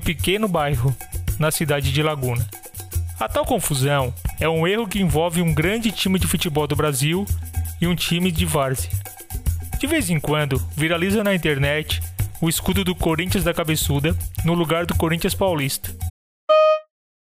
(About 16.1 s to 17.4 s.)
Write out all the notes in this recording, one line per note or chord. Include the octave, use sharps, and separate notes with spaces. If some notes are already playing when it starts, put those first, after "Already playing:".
D#5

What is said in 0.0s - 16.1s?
um pequeno bairro na cidade de Laguna. A tal confusão é um erro que envolve um grande time de futebol do Brasil e um time de várzea. De vez em quando, viraliza na internet o escudo do Corinthians da Cabeçuda no lugar do Corinthians Paulista,